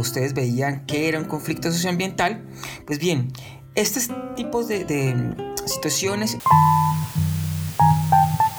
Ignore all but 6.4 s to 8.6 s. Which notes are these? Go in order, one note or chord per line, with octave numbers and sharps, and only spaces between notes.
C6
F#2 D#3 A5 B5
F#2 D#3
F#2 D#3 G#5 A#5
G5 A5
A5